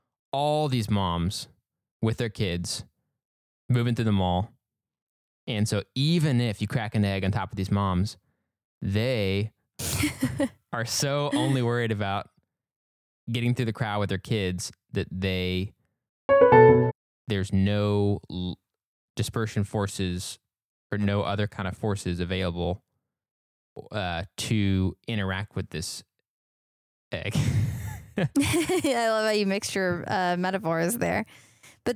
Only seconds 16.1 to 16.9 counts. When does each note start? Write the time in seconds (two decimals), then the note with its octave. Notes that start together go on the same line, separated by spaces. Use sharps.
16.29 C#5
16.41 B4
16.52 B2 A4
16.68 B2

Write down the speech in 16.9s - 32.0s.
there's no l- dispersion forces or no other kind of forces available uh, to interact with this egg. I love how you mixed your uh, metaphors there. But